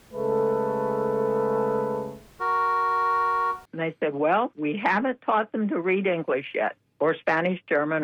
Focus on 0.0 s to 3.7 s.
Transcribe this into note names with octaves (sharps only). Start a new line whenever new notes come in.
C#3 G#3 A3 A4 B4
F#4 A#4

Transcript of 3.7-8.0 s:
And I said, "Well, we haven't taught them to read English yet or Spanish, German